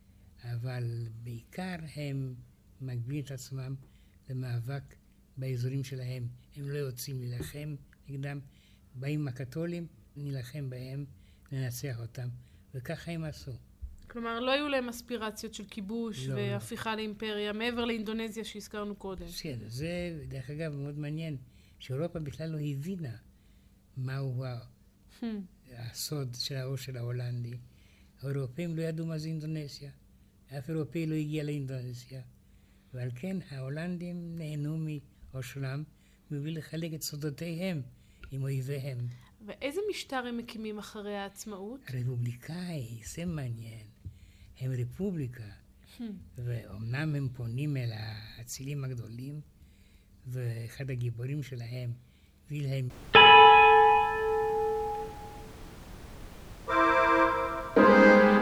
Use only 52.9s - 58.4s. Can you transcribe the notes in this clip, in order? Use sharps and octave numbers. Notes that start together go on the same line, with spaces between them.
A4 G#5 B5
E4 A#4 C5 D6
G3 G#3 B3 D#4 A#4 C5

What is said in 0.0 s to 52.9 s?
אבל בעיקר הם מגביהים את עצמם למאבק באזורים שלהם. הם לא יוצאים להילחם נגדם, באים הקתולים, נילחם בהם, ננצח אותם, וככה הם עשו. כלומר, לא היו להם אספירציות של כיבוש לא, לא. והפיכה לאימפריה, מעבר לאינדונזיה שהזכרנו קודם. בסדר, זה דרך אגב מאוד מעניין, שאירופה בכלל לא הבינה מהו Hmm. הסוד של האור של ההולנדי. האירופאים לא ידעו מה זה אינדונזיה. אף אירופאי לא הגיע לאינדונזיה. ועל כן ההולנדים נהנו מעושרם מבלי לחלק את סודותיהם עם אויביהם. ואיזה משטר הם מקימים אחרי העצמאות? הרפובליקאי, זה מעניין. הם רפובליקה, ואומנם הם פונים אל האצילים הגדולים, ואחד הגיבורים שלהם, וילהלם